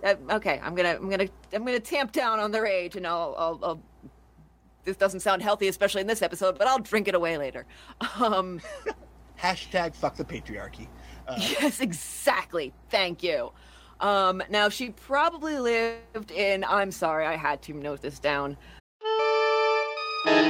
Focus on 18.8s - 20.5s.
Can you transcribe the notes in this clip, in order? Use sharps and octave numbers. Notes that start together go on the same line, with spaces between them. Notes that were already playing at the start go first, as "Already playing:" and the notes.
A4
D5
D#6
D#3 E3 G#4 A4 D#5